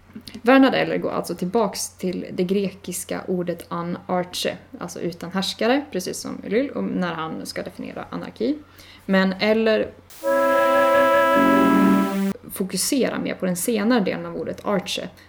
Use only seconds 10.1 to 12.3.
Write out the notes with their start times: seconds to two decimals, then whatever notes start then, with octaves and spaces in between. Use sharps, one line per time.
10.24 C4 E4 C#5
11.36 F#1 G3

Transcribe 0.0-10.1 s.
Bernard Eller går alltså tillbaks till det grekiska ordet anarche, alltså utan härskare, precis som Ellul, när han ska definiera anarki. Men Eller